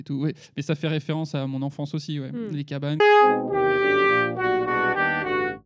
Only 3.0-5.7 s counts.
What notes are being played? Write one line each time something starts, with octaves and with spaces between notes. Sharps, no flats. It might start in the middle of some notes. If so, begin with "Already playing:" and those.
Already playing: G#4
B2 G#3 C4 D#4
E2 C3 D#3 G4
G1 F#2 D3 F#3
A#2 F3 A#3 D4
B1 A#2 G3 F#4
C2 B2 G#3 B3 D4 F#4
D#2 D#3 G3 B3 D4 G4
A1 G2 D3 F#4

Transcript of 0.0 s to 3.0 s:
et tout. Ouais. Mais ça fait référence à mon enfance aussi, ouais. Mm. Les cabanes,